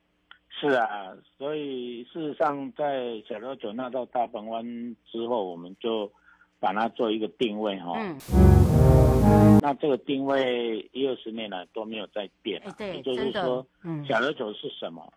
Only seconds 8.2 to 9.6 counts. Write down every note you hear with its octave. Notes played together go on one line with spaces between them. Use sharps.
C#2 F#2 F#3
A#1 D#2 C3 D#3
A2 D#3 G#3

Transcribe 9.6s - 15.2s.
那这个定位一二十年来都没有再变，对，也就是说，嗯，小琉球是什么？